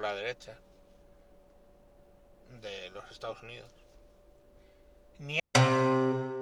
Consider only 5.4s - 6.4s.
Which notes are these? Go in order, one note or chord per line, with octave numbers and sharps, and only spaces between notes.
C3